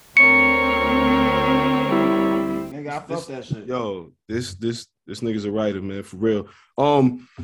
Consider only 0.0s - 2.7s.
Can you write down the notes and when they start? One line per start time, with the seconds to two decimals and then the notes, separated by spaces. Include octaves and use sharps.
0.17 D2 C4 A#4 C#5 C#7
1.89 G3 E4